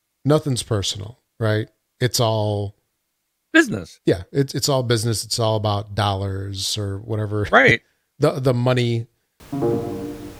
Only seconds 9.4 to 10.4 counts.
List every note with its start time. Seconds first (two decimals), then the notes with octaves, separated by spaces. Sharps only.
9.52 C#3
9.62 A#2
9.71 G2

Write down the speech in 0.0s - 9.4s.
nothing's personal, right? It's all business. yeah, it's it's all business. It's all about dollars or whatever Right. the the money